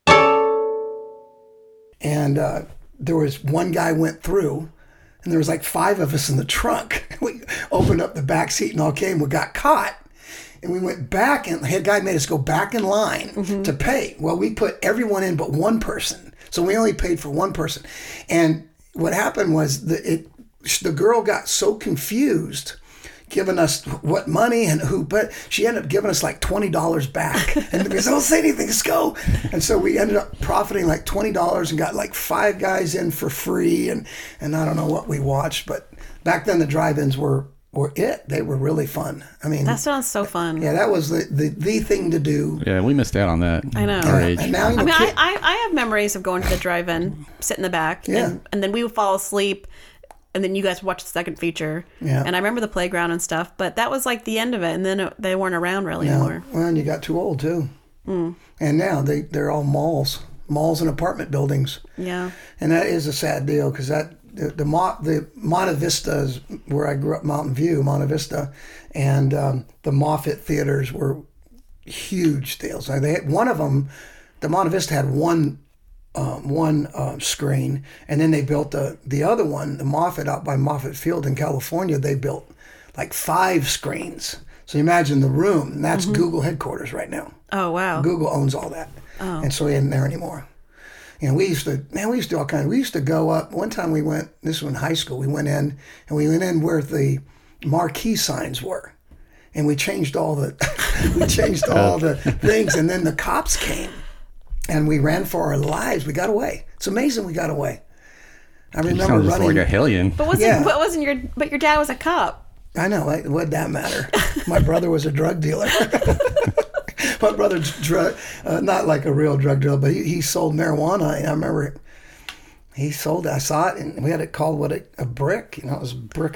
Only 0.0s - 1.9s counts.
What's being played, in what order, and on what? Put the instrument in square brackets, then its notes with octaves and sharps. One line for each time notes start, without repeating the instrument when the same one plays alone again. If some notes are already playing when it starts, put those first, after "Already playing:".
[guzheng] A4 C#5 D5 A5